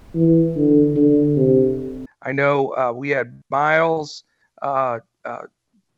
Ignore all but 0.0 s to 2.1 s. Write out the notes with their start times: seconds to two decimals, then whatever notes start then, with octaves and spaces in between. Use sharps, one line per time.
0.15 E3
0.56 D3
0.96 D3
1.37 C3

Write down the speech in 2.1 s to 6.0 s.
I know uh, we had Myles uh, uh,